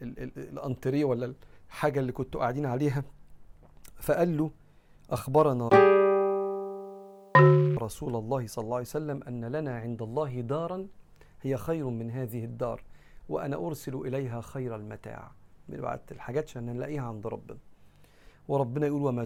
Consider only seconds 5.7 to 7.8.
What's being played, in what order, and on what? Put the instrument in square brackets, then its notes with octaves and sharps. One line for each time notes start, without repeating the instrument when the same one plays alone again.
[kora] G3 G4 G#4
[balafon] D3 F#4